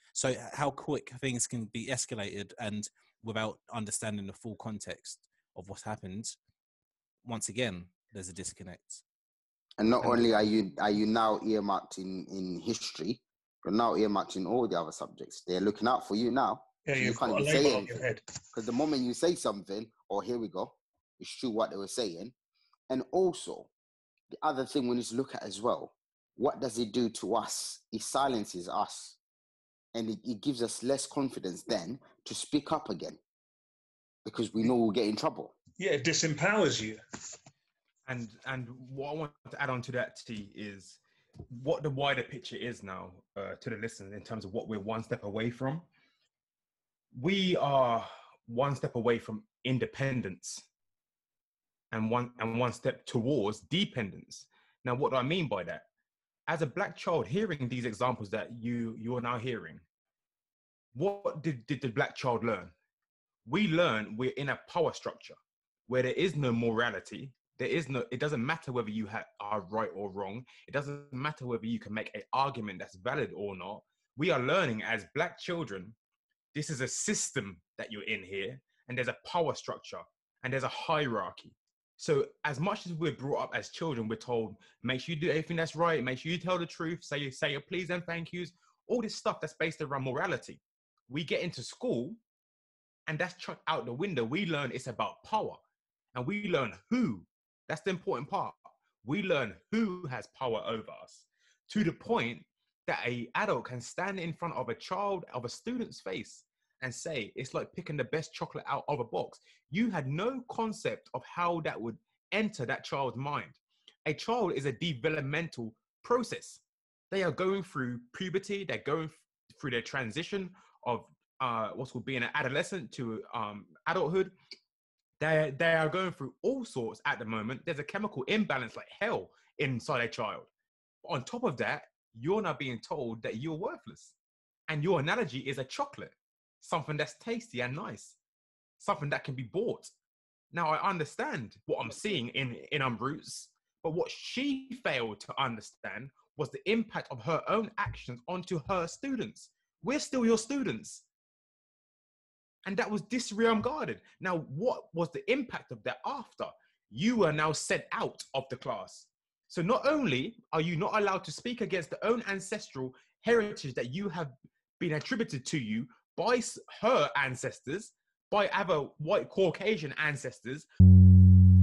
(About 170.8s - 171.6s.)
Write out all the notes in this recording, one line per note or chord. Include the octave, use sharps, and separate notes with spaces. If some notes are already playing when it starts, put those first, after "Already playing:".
Already playing: F#2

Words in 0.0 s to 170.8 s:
So how quick things can be escalated and without understanding the full context of what's happened, once again, there's a disconnect. And not And- only are you are you now earmarked in in history, you're now earmarked in all the other subjects. They're looking out for you now Yeah, So you can't even say label anything. because the moment you say something, oh here we go, it's true what they were saying. And also, the other thing we need to look at as well, what does it do to us? It silences us, and it, it gives us less confidence then to speak up again, because we know we'll get in trouble. Yeah, it disempowers you. And and what I want to add on to that, T, is what the wider picture is now uh, to the listeners in terms of what we're one step away from. We are one step away from independence, and one and one step towards dependence. Now, what do I mean by that? As a black child, hearing these examples that you you are now hearing, what did, did the black child learn? We learn we're in a power structure where there is no morality, there is no it doesn't matter whether you ha- are right or wrong it doesn't matter whether you can make an argument that's valid or not we are learning as black children this is a system that you're in here and there's a power structure and there's a hierarchy. So as much as we're brought up as children we're told make sure you do everything that's right. Make sure you tell the truth. Say say your please and thank yous. All this stuff that's based around morality. We get into school and that's chucked out the window. We learn it's about power and we learn who. That's the important part. We learn who has power over us. To the point that a adult can stand in front of a child of a student's face and say it's like picking the best chocolate out of a box. You had no concept of how that would enter that child's mind. A child is a developmental process. They are going through puberty. They're going through their transition of uh, what's called being an adolescent to um, adulthood they they are going through all sorts at the moment. There's a chemical imbalance like hell inside a child. On top of that, you're now being told that you're worthless, and your analogy is a chocolate, something that's tasty and nice, something that can be bought. Now I understand what I'm seeing in in um Roots, but what she failed to understand was the impact of her own actions onto her students. We're still your students and that was disregarded. Now, what was the impact of that after? You were now sent out of the class. So not only are you not allowed to speak against the own ancestral heritage that you have been attributed to you by her ancestors, by other white Caucasian ancestors,